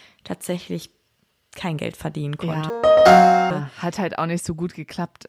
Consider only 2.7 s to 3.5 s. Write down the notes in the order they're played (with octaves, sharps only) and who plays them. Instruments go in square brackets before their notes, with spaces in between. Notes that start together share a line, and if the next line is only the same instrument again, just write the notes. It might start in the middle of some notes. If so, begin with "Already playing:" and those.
Already playing: [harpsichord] A#3
[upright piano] D#5
D#5
[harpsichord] F#3 C4 F#4 [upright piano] F5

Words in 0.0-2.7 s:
tatsächlich kein Geld verdienen konnte.